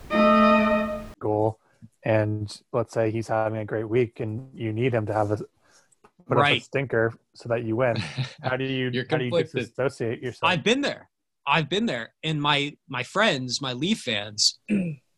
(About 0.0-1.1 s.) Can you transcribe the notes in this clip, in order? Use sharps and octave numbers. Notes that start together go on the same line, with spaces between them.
A3 D#5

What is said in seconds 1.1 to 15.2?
Goal, and let's say he's having a great week, and you need him to have a put up a stinker so that you win? How do you You're how do you disassociate yourself? I've been there. I've been there. And my my friends, my Leaf fans,